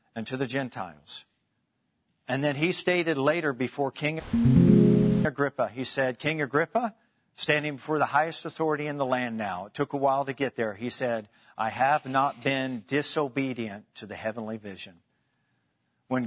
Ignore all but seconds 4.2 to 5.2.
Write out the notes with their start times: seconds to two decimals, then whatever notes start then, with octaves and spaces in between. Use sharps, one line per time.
4.33 A#3
4.45 C3
4.56 F3
4.68 G#3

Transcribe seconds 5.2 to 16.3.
Agrippa, he said, King Agrippa, standing before the highest authority in the land now, it took a while to get there. He said, I have not been disobedient to the heavenly vision. When